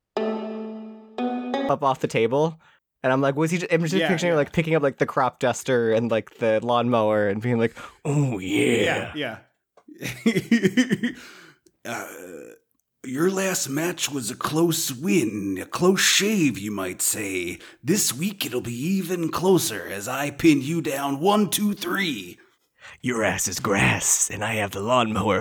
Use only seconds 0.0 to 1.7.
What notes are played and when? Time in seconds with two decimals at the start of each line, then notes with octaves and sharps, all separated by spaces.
0.17 A3
1.18 B3
1.54 C#4